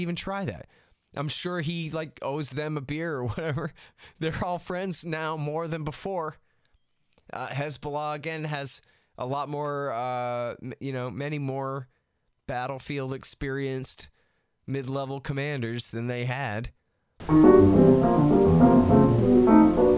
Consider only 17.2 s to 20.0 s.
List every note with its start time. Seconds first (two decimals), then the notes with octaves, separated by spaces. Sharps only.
17.29 D#3
17.43 G3 A#3 D4 F#4
17.57 G2
17.72 E3 G3 C4
17.87 C3
18.01 F3 A#3
18.16 D3
18.30 G3 A#3
18.45 E2
18.60 C3 F3 A#3
18.74 F#2
18.89 C#3 F3 A3 C4
19.03 A#2
19.18 G3 B3
19.32 F#3
19.47 A3 C4 D#4
19.62 F3
19.76 A#3 D4 F#4 B4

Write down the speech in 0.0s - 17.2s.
even try that. I'm sure he like owes them a beer or whatever. They're all friends now more than before. Uh, Hezbollah again has a lot more, uh, you know, many more battlefield experienced mid-level commanders than they had.